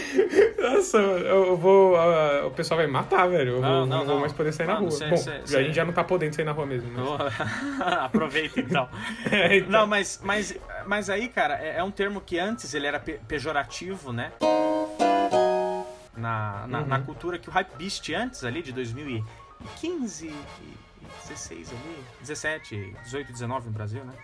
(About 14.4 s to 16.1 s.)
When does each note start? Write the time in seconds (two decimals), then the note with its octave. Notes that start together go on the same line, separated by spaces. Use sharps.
14.41 D3 D#4 C5
14.99 G3 D4 E4 F4 B4 E5
15.31 F#3 D#5 G#5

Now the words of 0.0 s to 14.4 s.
Nossa, eu vou. ah, o pessoal vai me matar, velho. Eu Não, vou, não, não, vou mais poder sair na Mano, rua. cê- Bom, cê- a cê- gente já não tá podendo sair na rua mesmo. Mas... Aproveita então. É, então. Não, mas, mas, mas aí, cara, é, é um termo que antes ele era pe- pejorativo, né?